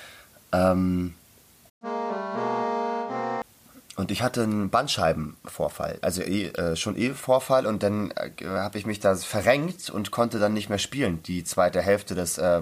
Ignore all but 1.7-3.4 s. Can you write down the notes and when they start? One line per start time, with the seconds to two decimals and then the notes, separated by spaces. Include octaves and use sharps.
1.83 G#3 A#3
2.09 G3 A3
2.34 B2 G#3 A#3
3.09 B2 A#3 C4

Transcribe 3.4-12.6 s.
und ich hatte einen Bandscheibenvorfall, also eh, äh, schon eh Vorfall und dann äh, habe ich mich da verrenkt und konnte dann nicht mehr spielen, die zweite Hälfte des äh,